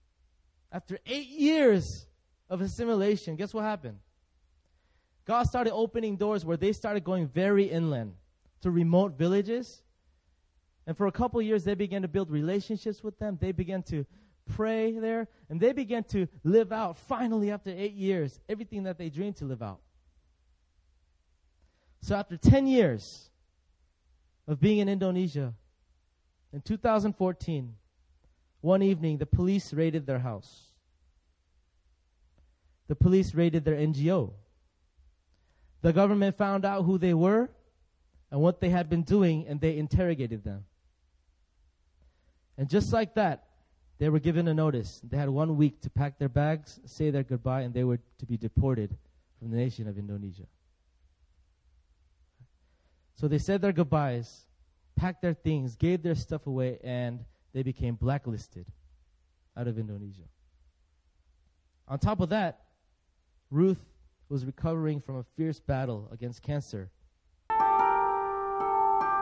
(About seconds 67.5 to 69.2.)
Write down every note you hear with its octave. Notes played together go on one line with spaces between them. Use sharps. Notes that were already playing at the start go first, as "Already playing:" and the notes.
Already playing: A4
G4
A#4
A4
G4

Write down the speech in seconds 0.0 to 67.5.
After eight years of assimilation, guess what happened? God started opening doors where they started going very inland to remote villages. And for a couple years, they began to build relationships with them. They began to pray there. And they began to live out, finally, after eight years, everything that they dreamed to live out. So after 10 years of being in Indonesia, in 2014, one evening, the police raided their house. The police raided their NGO. The government found out who they were and what they had been doing, and they interrogated them. And just like that, they were given a notice. They had one week to pack their bags, say their goodbye, and they were to be deported from the nation of Indonesia. So they said their goodbyes, packed their things, gave their stuff away, and they became blacklisted out of Indonesia. On top of that, Ruth was recovering from a fierce battle against cancer